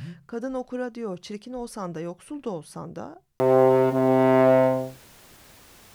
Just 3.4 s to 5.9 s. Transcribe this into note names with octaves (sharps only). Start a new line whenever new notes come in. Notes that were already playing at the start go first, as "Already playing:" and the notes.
Already playing: C3
C3